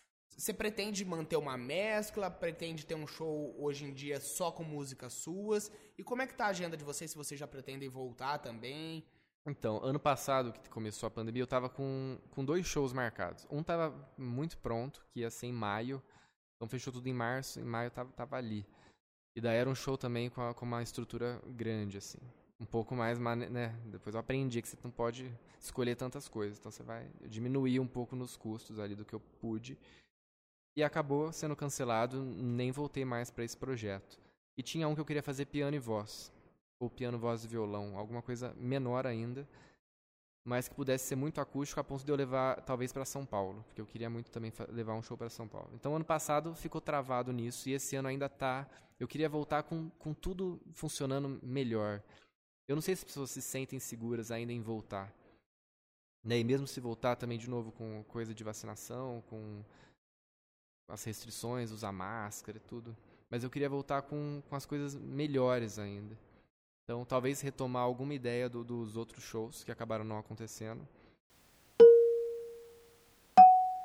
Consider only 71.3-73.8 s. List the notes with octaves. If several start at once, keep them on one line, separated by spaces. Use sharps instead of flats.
A#4
F#5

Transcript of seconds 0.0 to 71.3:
Você pretende manter uma mescla? Pretende ter um show hoje em dia só com músicas suas? E como é que tá a agenda de vocês? Se vocês já pretendem voltar também? Então, ano passado, que começou a pandemia, eu tava com, com dois shows marcados. Um tava muito pronto, que ia ser em maio. Então fechou tudo em março, em maio tava, tava ali. E daí era um show também com, a- com uma estrutura grande, assim. Um pouco mais, né? Depois eu aprendi que você não pode escolher tantas coisas. Então você vai diminuir um pouco nos custos ali do que eu pude. E acabou sendo cancelado, nem voltei mais para esse projeto. E tinha um que eu queria fazer piano e voz ou piano, voz e violão, alguma coisa menor ainda, mas que pudesse ser muito acústico a ponto de eu levar talvez para São Paulo, porque eu queria muito também levar um show para São Paulo. Então ano passado ficou travado nisso e esse ano ainda tá. Eu queria voltar com, com tudo funcionando melhor. Eu não sei se as pessoas se sentem seguras ainda em voltar. Né? E mesmo se voltar também de novo com coisa de vacinação, com as restrições, usar máscara e tudo. Mas eu queria voltar com, com as coisas melhores ainda. Então, talvez retomar alguma ideia do- dos outros shows que acabaram não acontecendo.